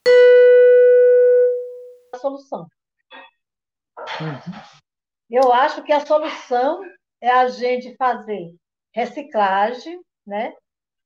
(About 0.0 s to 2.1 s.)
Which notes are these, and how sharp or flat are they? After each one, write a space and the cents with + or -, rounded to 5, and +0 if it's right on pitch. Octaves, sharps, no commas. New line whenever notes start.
B4 +0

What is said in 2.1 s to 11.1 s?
solução. Uhum. Eu acho que a solução é a gente fazer reciclagem, né?